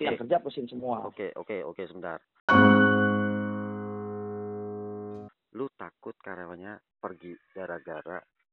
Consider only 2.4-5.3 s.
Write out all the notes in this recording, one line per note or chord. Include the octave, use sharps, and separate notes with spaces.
G#2 C4 C#6 F#6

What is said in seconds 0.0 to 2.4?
yang kerja mesin semua Oke, oke, oke, sebentar.